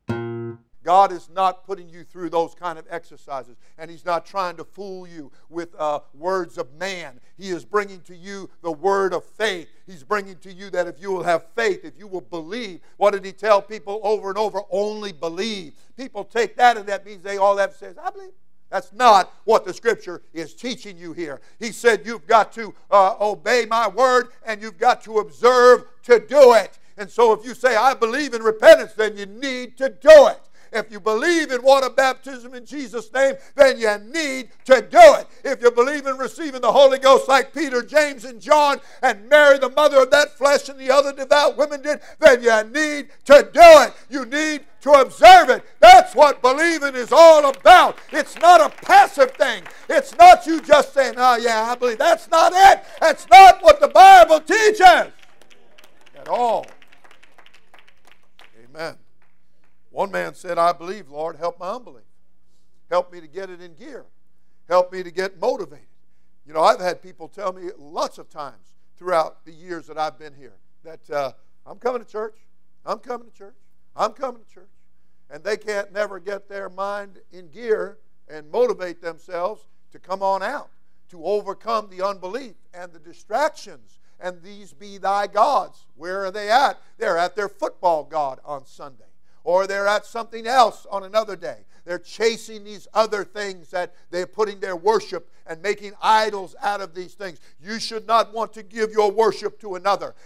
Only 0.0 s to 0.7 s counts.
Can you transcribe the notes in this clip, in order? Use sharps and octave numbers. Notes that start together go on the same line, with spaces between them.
A#2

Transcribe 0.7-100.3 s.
God is not putting you through those kind of exercises, and He's not trying to fool you with uh, words of man. He is bringing to you the word of faith. He's bringing to you that if you will have faith, if you will believe, what did He tell people over and over? Only believe. People take that, and that means they all have to say I believe. That's not what the scripture is teaching you here. He said you've got to uh, obey my word and you've got to observe to do it. And so if you say, I believe in repentance, then you need to do it. If you believe in water baptism in Jesus' name, then you need to do it. If you believe in receiving the Holy Ghost like Peter, James, and John, and Mary, the mother of that flesh, and the other devout women did, then you need to do it. You need to observe it. That's what believing is all about. It's not a passive thing. It's not you just saying, oh, yeah, I believe. That's not it. That's not what the Bible teaches at all. Amen. One man said, I believe, Lord, help my unbelief. Help me to get it in gear. Help me to get motivated. You know, I've had people tell me lots of times throughout the years that I've been here that uh, I'm coming to church. I'm coming to church. I'm coming to church. And they can't never get their mind in gear and motivate themselves to come on out, to overcome the unbelief and the distractions. And these be thy gods. Where are they at? They're at their football god on Sunday or they're at something else on another day. They're chasing these other things that they're putting their worship and making idols out of these things. You should not want to give your worship to another.